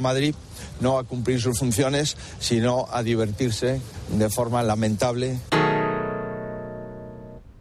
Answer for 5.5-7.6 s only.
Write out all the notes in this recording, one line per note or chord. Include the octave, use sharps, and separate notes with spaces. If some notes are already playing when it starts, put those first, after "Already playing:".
B2 D#3 F#3 A3 D#4 G#4